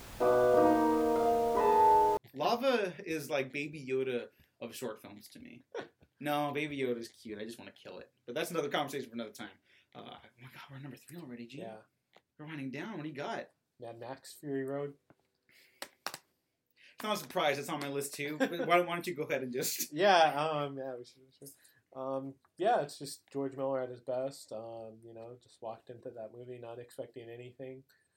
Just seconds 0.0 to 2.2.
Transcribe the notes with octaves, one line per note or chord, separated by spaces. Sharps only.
B2 B4 F5 D6
A#3 D#4
F5
G#4 B4 D#5 A5